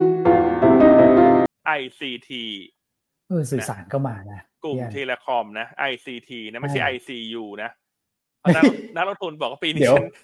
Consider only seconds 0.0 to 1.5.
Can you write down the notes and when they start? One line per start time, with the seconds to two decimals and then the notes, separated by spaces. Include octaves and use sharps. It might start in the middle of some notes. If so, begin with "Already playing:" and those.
Already playing: E3 F#4
0.25 E2 F4
0.62 C3 E4
0.80 D#4
0.98 C3 E4
1.17 F4